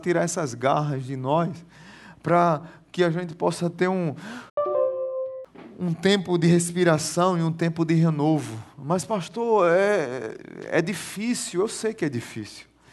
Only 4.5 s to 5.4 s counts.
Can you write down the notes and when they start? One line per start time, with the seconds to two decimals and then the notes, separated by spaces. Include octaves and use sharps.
4.57 D5
4.66 F#4
4.75 C5